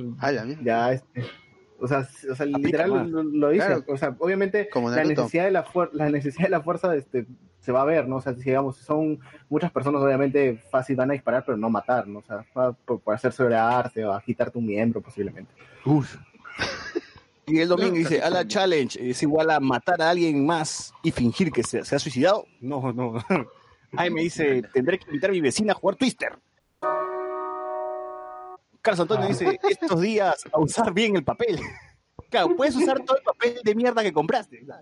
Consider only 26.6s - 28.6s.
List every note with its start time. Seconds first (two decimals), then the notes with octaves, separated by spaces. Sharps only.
26.82 D#4 F#4 D5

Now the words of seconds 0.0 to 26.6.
la mierda. ya este, o sea, o sea literal lo, lo dice, Claro. o sea, obviamente Como la necesidad de la la necesidad de la fuerza este se va a ver, ¿no? O sea, si digamos, son muchas personas obviamente fácil van a disparar, pero no matar, ¿no? O sea, va por, por hacer sobrearte o a quitarte un miembro posiblemente. Miguel Domínguez dice, a la challenge es igual a matar a alguien más y fingir que se, se ha suicidado. No, no. Ahí me dice, tendré que invitar a mi vecina a jugar Twister.